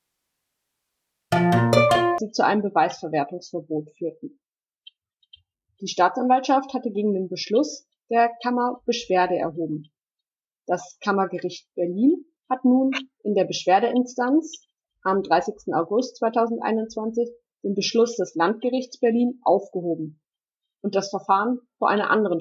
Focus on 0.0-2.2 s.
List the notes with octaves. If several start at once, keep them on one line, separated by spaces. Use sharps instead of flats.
F3
A#2
D5
F4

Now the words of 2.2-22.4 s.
sie zu einem Beweisverwertungsverbot führten. Die Staatsanwaltschaft hatte gegen den Beschluss der Kammer Beschwerde erhoben. Das Kammergericht Berlin hat nun in der Beschwerdeinstanz am 30. August 2021 den Beschluss des Landgerichts Berlin aufgehoben und das Verfahren vor einer anderen